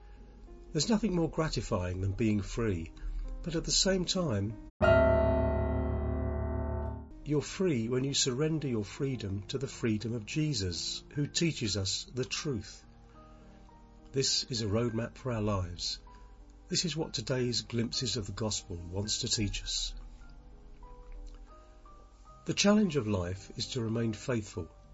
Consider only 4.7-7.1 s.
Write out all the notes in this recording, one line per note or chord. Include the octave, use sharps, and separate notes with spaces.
D1 G#1 D#5 E5 F6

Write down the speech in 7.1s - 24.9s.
you're free when you surrender your freedom to the freedom of Jesus, who teaches us the truth. This is a roadmap for our lives. This is what today's glimpses of the gospel wants to teach us. The challenge of life is to remain faithful,